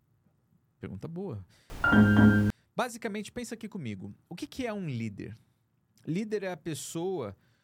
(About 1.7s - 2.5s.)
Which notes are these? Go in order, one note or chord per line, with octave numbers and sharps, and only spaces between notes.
F6
G#2 G6
G#2 G6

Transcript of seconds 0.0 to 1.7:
pergunta boa.